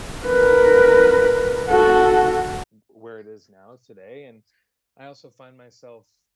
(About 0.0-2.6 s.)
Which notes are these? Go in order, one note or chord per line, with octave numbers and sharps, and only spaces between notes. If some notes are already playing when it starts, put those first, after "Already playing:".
A#4 B4
F#4 A4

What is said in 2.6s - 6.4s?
where it is now today. And I also find myself,